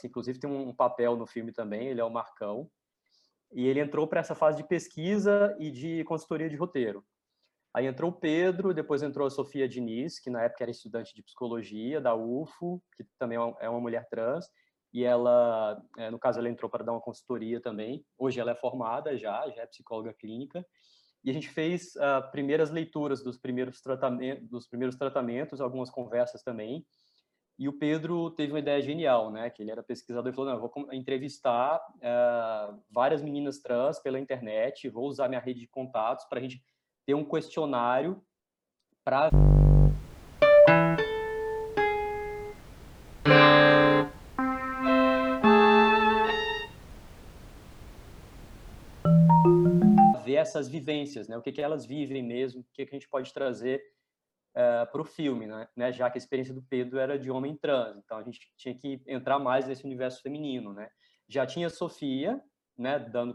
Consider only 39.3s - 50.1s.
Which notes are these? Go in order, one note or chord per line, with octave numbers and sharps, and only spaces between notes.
G1
D5
E3
A4
G#4
D3 G#3 C4
C4
C5 E5
A3 G#4 A5 E6
A4
A#5
E3
A#5
F4
F3
G#3
G5